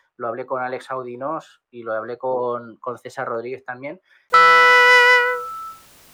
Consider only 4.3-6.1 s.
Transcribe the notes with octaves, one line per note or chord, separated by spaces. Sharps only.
B4 E6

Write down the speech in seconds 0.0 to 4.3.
lo hablé con Alex Audinos y lo hablé con, con César Rodríguez también,